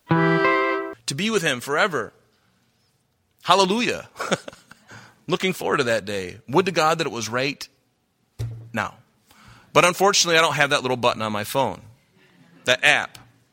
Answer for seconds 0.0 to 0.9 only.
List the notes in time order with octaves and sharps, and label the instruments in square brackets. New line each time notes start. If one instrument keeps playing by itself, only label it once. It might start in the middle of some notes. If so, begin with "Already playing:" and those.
[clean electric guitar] E3 [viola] E4 G4
[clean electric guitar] C5